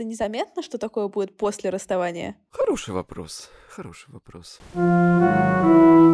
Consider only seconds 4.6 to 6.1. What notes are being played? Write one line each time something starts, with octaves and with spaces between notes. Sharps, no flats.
F3 F4
G#1 G#2 D#3 F#3 F#4
E3 E4